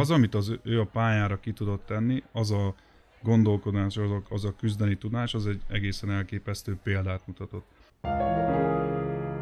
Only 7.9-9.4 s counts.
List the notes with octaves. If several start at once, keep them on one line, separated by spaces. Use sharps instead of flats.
C#2 F5
C#5
E3
A#4
C#3
G#4